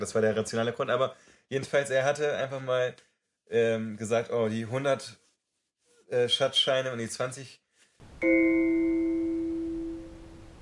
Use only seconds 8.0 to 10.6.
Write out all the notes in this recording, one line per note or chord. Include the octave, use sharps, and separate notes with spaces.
E4 C5 C7 C#7